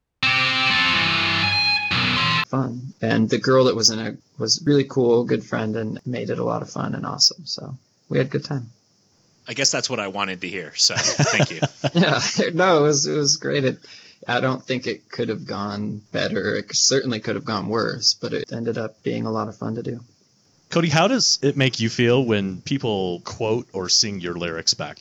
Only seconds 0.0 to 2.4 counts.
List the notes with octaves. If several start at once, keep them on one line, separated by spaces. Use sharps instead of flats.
C4 G4
C4 A4
G2 E3
G#5
B1 F#2
A4 C6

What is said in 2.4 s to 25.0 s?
fun. And the girl that was in it was really cool, good friend, and made it a lot of fun and awesome. So we had a good time. I guess that's what I wanted to hear. So thank you. yeah, no, it was, it was great. It, I don't think it could have gone better. It certainly could have gone worse, but it ended up being a lot of fun to do. Cody, how does it make you feel when people quote or sing your lyrics back